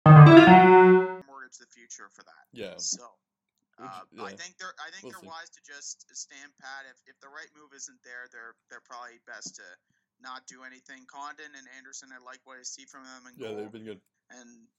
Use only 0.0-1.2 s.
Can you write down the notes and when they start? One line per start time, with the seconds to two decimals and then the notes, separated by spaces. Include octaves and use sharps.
0.06 D#3
0.16 D3
0.26 E4
0.37 F4
0.47 F#3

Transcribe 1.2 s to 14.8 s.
to mortgage the future for that. yeah, So. Uh, Which- I think they're. I think We'll they're see. wise to just stand pat. If, if the right move isn't there, they're they're probably best to not do anything. Condon and Anderson, I like what I see from them. And yeah, they've been good. And